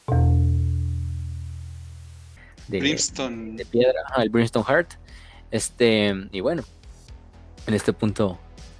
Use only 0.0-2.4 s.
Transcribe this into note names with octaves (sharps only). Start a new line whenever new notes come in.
E2 B2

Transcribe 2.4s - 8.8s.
de, Brimstone. piedra, el Brimstone Heart. Este, y bueno, en este punto.